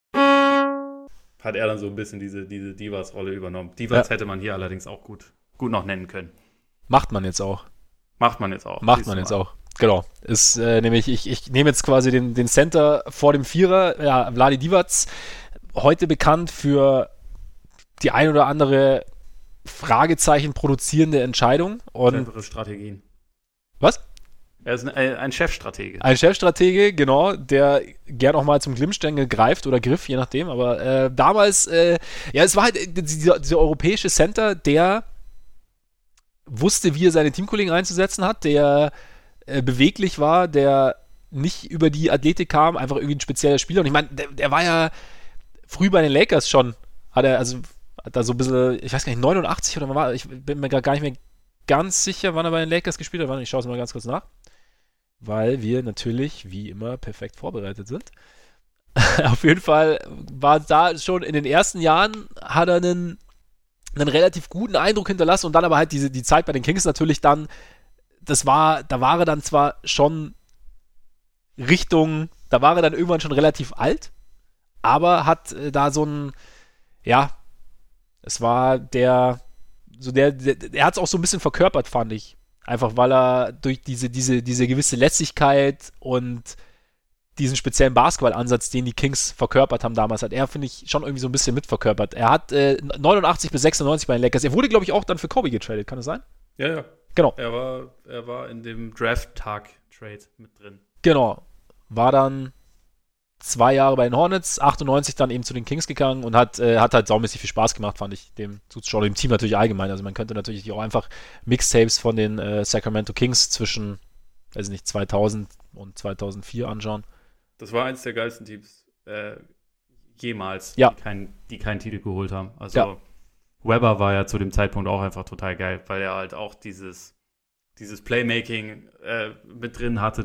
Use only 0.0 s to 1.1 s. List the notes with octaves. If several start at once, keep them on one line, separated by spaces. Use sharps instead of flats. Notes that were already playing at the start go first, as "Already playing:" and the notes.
C#4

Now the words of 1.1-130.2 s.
hat er dann so ein bisschen diese, diese Divas-Rolle übernommen. Divas ja. hätte man hier allerdings auch gut, gut noch nennen können. Macht man jetzt auch. Macht man jetzt auch. Macht man jetzt auch. Genau. Ist äh, nämlich, ich, ich nehme jetzt quasi den, den Center vor dem Vierer, ja, Vladi Divac, heute bekannt für die ein oder andere Fragezeichen produzierende Entscheidung. Und Strategien. Was? Er ist ein, ein, Chefstratege. Ein Chefstratege, genau, der gern auch mal zum Glimmstängel greift oder griff, je nachdem. Aber äh, damals, äh, ja, es war halt dieser, dieser europäische Center, der wusste, wie er seine Teamkollegen einzusetzen hat, der äh, beweglich war, der nicht über die Athletik kam, einfach irgendwie ein spezieller Spieler. Und ich meine, der, der, war ja früh bei den Lakers schon, hat er, also hat da so ein bisschen, ich weiß gar nicht, 89 oder war, ich bin mir gar nicht mehr ganz sicher, wann er bei den Lakers gespielt hat. Ich schaue es mal ganz kurz nach. Weil wir natürlich, wie immer, perfekt vorbereitet sind. Auf jeden Fall war da schon in den ersten Jahren, hat er einen, einen relativ guten Eindruck hinterlassen und dann aber halt diese, die Zeit bei den Kings natürlich dann das war, da war er dann zwar schon Richtung, da war er dann irgendwann schon relativ alt, aber hat äh, da so ein, ja, es war der, so der, der er hat es auch so ein bisschen verkörpert, fand ich. Einfach weil er durch diese, diese, diese gewisse Lässigkeit und diesen speziellen Basketballansatz, den die Kings verkörpert haben damals, hat er, finde ich, schon irgendwie so ein bisschen mitverkörpert. Er hat äh, 89 bis 96 bei den Lakers. Er wurde, glaube ich, auch dann für Kobe getradet, kann das sein? Ja, ja. Genau. Er war, er war in dem Draft-Tag-Trade mit drin. Genau. War dann zwei Jahre bei den Hornets, 98 dann eben zu den Kings gegangen und hat, äh, hat halt saumäßig viel Spaß gemacht, fand ich, dem zuzuschauen, dem Team natürlich allgemein. Also man könnte natürlich auch einfach Mixtapes von den äh, Sacramento Kings zwischen weiß nicht, 2000 und 2004 anschauen. Das war eins der geilsten Teams äh, jemals, ja. die, kein, die keinen Titel geholt haben. Also ja. Weber war ja zu dem Zeitpunkt auch einfach total geil, weil er halt auch dieses, dieses Playmaking äh, mit drin hatte.